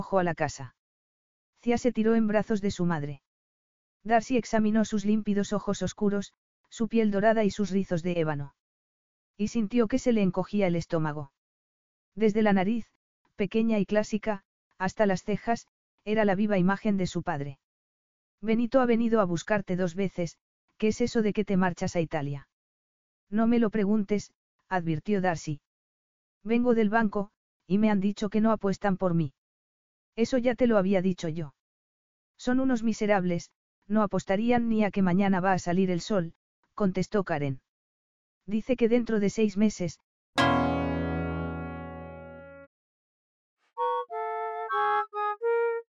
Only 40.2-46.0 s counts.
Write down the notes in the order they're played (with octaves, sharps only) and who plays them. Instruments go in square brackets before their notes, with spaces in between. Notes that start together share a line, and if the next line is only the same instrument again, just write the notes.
[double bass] E2 [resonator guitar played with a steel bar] B2 F#5 [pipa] A#3 E4 C6 [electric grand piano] C#4
[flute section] B4 A#5 C#6
A4 F5
G#4 C#6 E6 G6
G#4 D#6
A#4